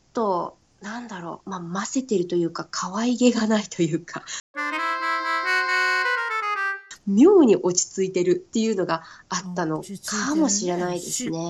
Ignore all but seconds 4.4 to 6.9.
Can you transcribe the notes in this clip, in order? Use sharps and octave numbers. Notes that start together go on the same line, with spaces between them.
D4 C5
D#4
E4
E4
E4
F#4
F#4
B4
A#4
A4
G#4
G4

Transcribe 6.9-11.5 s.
妙に落ち着いてるっていうのがあったのかもしれないですし